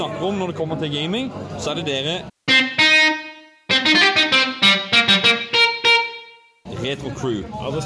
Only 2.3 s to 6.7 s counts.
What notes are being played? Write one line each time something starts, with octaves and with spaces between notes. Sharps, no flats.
C4
D#4
C4
D#4
F4
G4
D#4
C4
G3
A#3
G3
A#3
A#4
A#4